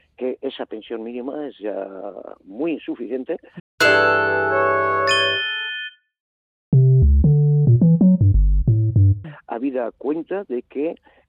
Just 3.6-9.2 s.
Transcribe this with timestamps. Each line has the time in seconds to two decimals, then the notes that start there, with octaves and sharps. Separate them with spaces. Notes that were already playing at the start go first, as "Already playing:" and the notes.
3.81 G2 E3 G#4 A4 F#6
4.52 C#5
5.07 A6 D#7 G7
6.73 C3
7.02 C#2
7.24 D3
7.67 A#2
7.81 E3
8.01 F#3
8.21 G2
8.34 G1
8.68 A2
8.96 G2